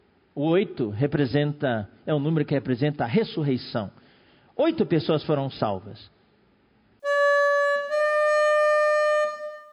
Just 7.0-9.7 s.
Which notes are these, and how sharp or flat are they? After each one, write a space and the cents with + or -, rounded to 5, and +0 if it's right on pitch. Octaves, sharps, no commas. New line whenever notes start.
D5 -45
D5 +45